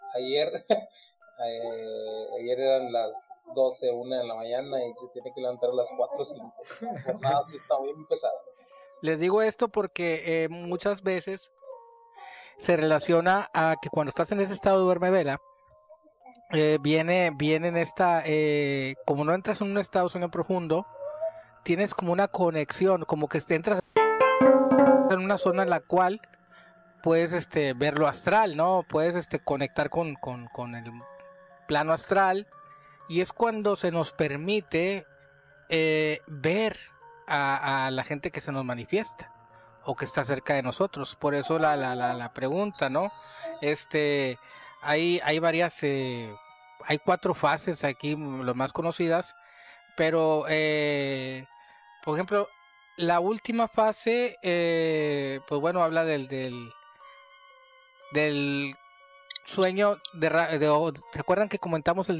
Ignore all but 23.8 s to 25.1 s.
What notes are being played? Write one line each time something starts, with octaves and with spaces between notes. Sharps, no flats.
A4
C5
C4
C#4
C4
C#4
C4